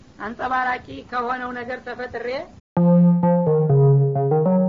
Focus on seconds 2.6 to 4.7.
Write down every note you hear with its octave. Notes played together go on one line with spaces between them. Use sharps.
F3
F3
D#3
C#3
C#3
D#3
F#3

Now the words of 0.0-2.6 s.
አንጸባራቂ ከሆነው ነገር ተፈጥሬ